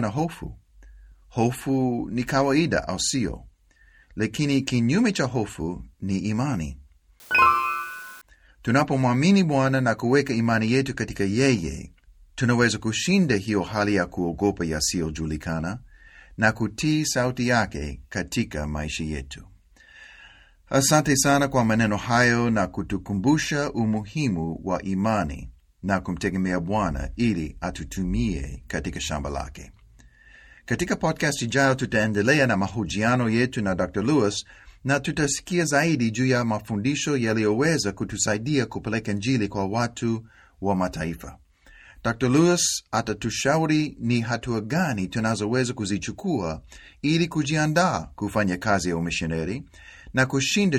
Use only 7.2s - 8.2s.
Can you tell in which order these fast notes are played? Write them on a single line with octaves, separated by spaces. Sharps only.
F#6 D#7 C6 E6 D6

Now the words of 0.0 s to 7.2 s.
na hofu. Hofu ni kawaida, au sio? Lakini kinyume cha hofu ni imani.